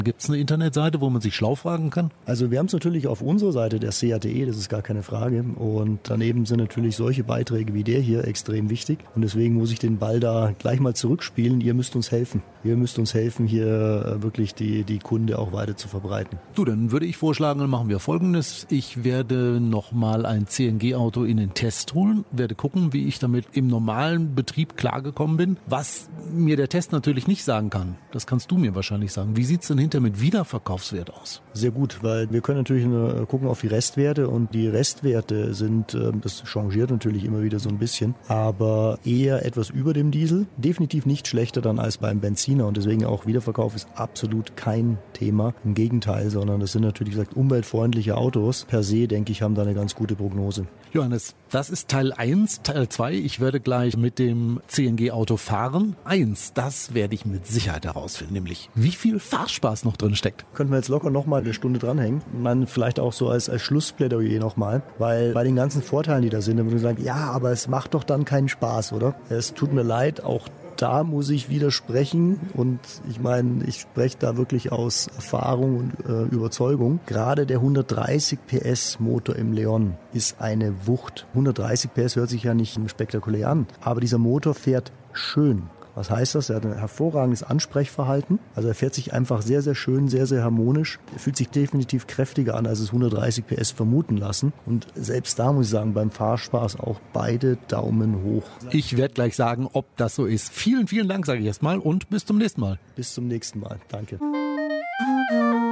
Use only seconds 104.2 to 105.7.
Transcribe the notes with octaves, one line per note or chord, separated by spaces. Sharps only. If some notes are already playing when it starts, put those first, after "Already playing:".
Already playing: D4
C5
D#5
D#5
F5
G5
A#3
C4 G#5
G5
A#3 D#5
D5
A#4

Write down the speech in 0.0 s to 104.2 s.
Gibt es eine Internetseite, wo man sich schlau fragen kann? Also wir haben es natürlich auf unserer Seite der CATE, das ist gar keine Frage. Und daneben sind natürlich solche Beiträge wie der hier extrem wichtig. Und deswegen muss ich den Ball da gleich mal zurückspielen. Ihr müsst uns helfen. Ihr müsst uns helfen, hier äh, wirklich die, die Kunde auch weiter zu verbreiten. Du, dann würde ich vorschlagen, dann machen wir folgendes. Ich werde nochmal ein CNG-Auto in den Test holen, werde gucken, wie ich damit im normalen Betrieb klargekommen bin. Was mir der Test natürlich nicht sagen kann, das kannst du mir wahrscheinlich sagen. Wie sieht's denn hinter mit Wiederverkaufswert aus? Sehr gut, weil wir können natürlich nur gucken auf die Restwerte und die Restwerte sind, ähm, das changiert natürlich immer wieder so ein bisschen, aber eher etwas über dem Diesel. Definitiv nicht schlechter dann als beim Benziner und deswegen auch Wiederverkauf ist absolut kein Thema. Im Gegenteil, sondern das sind natürlich gesagt umweltfreundliche Autos. Per se, denke ich, haben da eine ganz gute Prognose. Johannes, das ist Teil 1. Teil 2, ich werde gleich mit dem CNG-Auto fahren. Eins, das werde ich mit Sicherheit herausfinden, nämlich wie viel Fahrspaß noch drin steckt. Könnten wir jetzt locker nochmal eine Stunde dranhängen. Man vielleicht auch so als, als Schlussplädoyer nochmal, weil bei den ganzen Vorteilen, die da sind, dann würde ich sagen, ja, aber es macht doch dann keinen Spaß, oder? Es tut mir leid, auch da muss ich widersprechen und ich meine, ich spreche da wirklich aus Erfahrung und äh, Überzeugung. Gerade der 130 PS Motor im Leon ist eine Wucht. 130 PS hört sich ja nicht spektakulär an, aber dieser Motor fährt schön. Was heißt das? Er hat ein hervorragendes Ansprechverhalten. Also er fährt sich einfach sehr, sehr schön, sehr, sehr harmonisch. Er fühlt sich definitiv kräftiger an, als es 130 PS vermuten lassen. Und selbst da muss ich sagen, beim Fahrspaß auch beide Daumen hoch. Ich werde gleich sagen, ob das so ist. Vielen, vielen Dank, sage ich erstmal und bis zum nächsten Mal. Bis zum nächsten Mal. Danke.